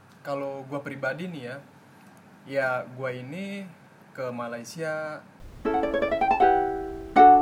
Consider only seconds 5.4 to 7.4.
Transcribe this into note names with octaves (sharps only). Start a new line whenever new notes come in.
C#4 E4 A4
F#5
D5
C#5
D5
E5
G5
A5
E4 G4 B4 F#5
D4 F#4 A4 F#5